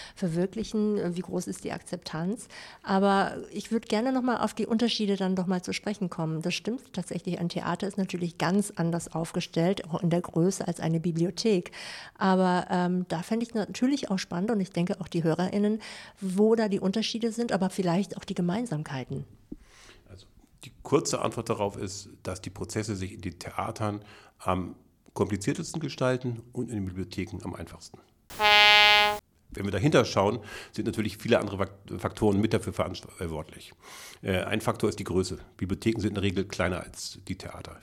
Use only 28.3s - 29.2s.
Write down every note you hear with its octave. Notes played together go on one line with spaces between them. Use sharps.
G#3